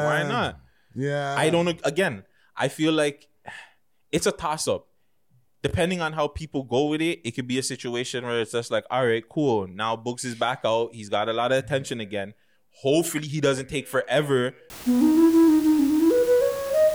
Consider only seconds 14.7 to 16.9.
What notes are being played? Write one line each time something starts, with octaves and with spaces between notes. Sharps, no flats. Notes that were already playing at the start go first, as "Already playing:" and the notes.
B3
D#4
E4
E4
D#4
D#4
C#4
D#4
E4
B4
B4
C#5
D#5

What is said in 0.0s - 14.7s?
why not? Yeah, I don't again, I feel like it's a toss up. Depending on how people go with it, it could be a situation where it's just like, all right, cool. Now Books is back out. He's got a lot of attention again. Hopefully he doesn't take forever